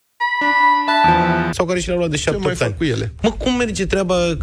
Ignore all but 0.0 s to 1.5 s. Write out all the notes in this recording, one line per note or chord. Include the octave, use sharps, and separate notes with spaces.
B5
D4
E5 A5 B5 F#6
E2 F3
E5